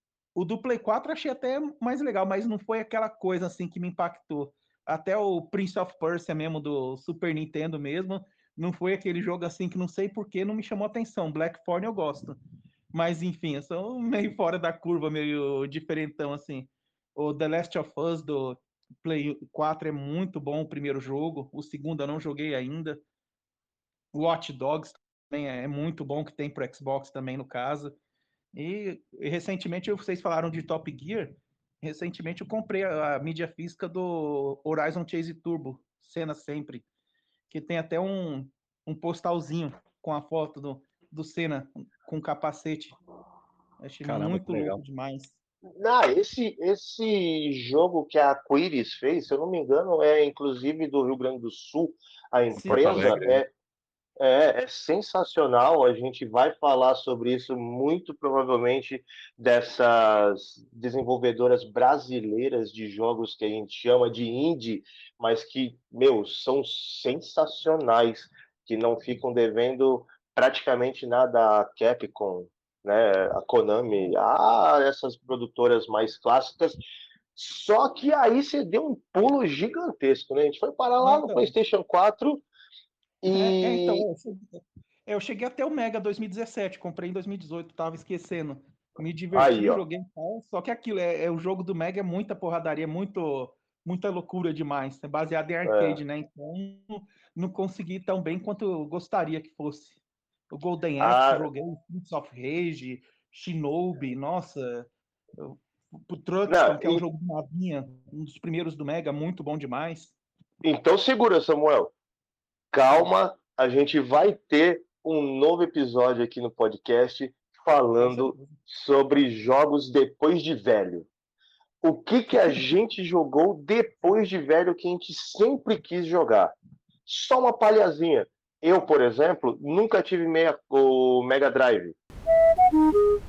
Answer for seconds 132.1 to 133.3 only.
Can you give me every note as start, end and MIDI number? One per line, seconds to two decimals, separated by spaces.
132.27 132.52 76
132.58 132.67 78
132.72 132.92 63
132.93 133.14 68